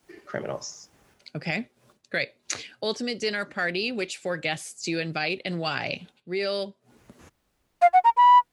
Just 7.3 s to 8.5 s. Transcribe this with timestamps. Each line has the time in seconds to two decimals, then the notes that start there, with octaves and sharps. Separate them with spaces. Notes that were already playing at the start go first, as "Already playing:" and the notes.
7.82 F5
7.93 F#5
8.04 A#5
8.17 B5